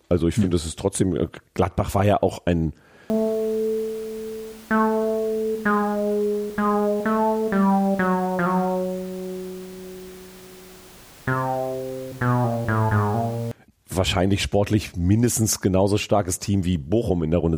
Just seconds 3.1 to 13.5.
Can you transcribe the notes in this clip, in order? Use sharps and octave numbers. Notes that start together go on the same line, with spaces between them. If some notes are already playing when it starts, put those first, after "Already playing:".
Already playing: A3
A3
G#3
G#3
A3
G3
F#3
F3
F#3
C3
B2
A#2
A2
G#2
A#2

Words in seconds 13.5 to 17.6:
wahrscheinlich sportlich mindestens genauso starkes Team wie Bochum in der Runde